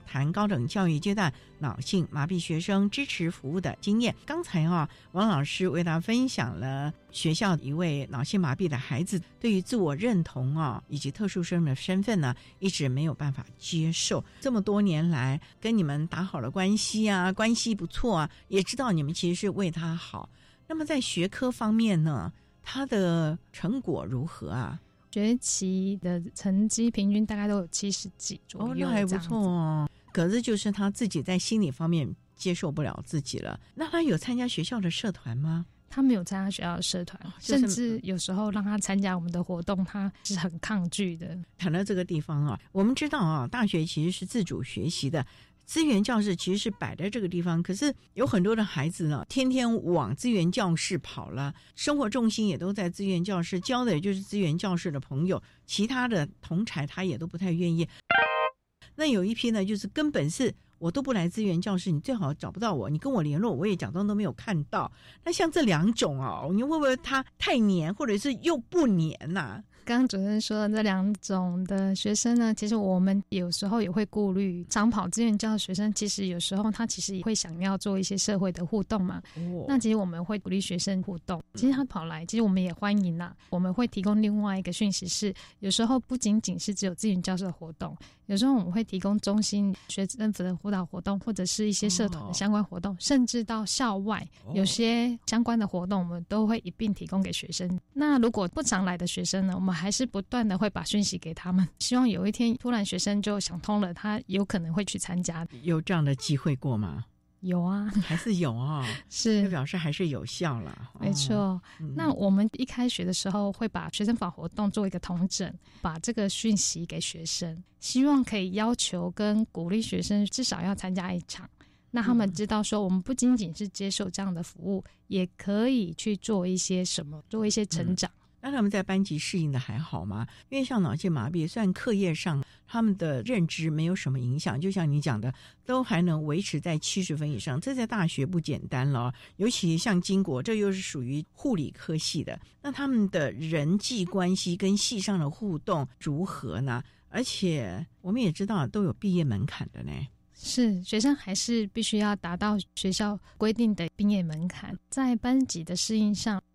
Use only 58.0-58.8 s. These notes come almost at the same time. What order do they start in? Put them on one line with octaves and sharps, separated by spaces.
F5 G5 A#4 D#5 C5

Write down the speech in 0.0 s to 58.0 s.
谈高等教育阶段脑性麻痹学生支持服务的经验。刚才啊，王老师为大家分享了学校一位脑性麻痹的孩子对于自我认同啊，以及特殊生的身份呢，一直没有办法接受。这么多年来，跟你们打好了关系啊，关系不错啊，也知道你们其实是为他好。那么在学科方面呢，他的成果如何啊？学期的成绩平均大概都有七十几左右，哦，那还不错哦。可是就是他自己在心理方面接受不了自己了。那他有参加学校的社团吗？他没有参加学校的社团，就是甚至有时候让他参加我们的活动，他是很抗拒的。谈到这个地方啊，我们知道啊，大学其实是自主学习的。资源教室其实是摆在这个地方，可是有很多的孩子呢，天天往资源教室跑了，生活重心也都在资源教室，交的也就是资源教室的朋友，其他的同才他也都不太愿意。